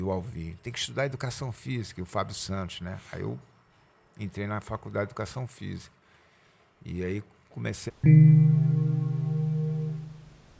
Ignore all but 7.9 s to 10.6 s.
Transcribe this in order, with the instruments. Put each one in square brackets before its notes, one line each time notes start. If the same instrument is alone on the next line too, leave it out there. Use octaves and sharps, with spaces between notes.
[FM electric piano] C3 D#3